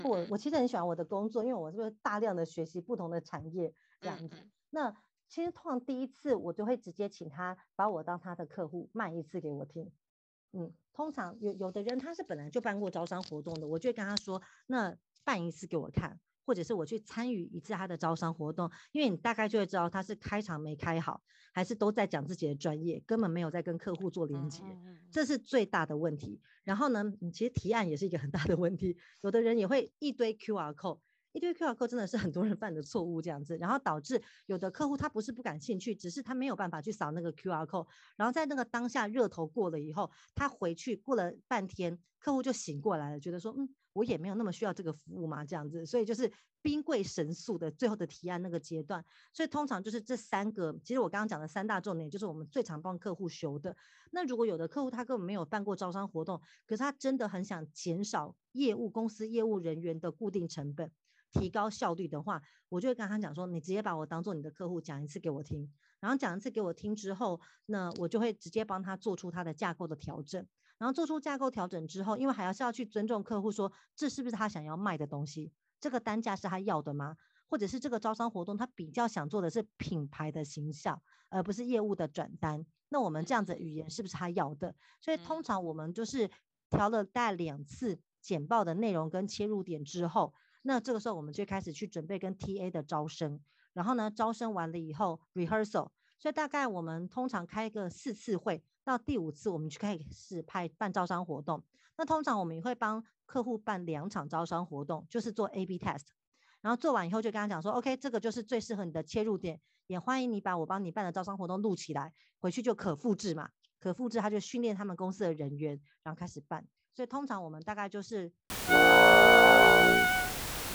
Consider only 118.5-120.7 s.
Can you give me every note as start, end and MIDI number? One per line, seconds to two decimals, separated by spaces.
118.69 120.02 34
118.69 120.31 78